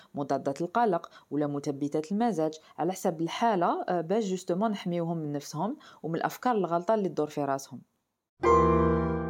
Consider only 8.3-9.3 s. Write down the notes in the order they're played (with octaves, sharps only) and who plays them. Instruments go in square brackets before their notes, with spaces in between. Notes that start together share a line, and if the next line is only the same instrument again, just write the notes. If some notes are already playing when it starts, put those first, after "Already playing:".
[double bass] D#2 E3 [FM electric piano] F4 A#4 [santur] G4 C6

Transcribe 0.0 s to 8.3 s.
مضادات القلق ولا مثبتات المزاج على حسب الحاله باش جوستومون نحميوهم من نفسهم ومن الأفكار الغلطة اللي تدور في راسهم.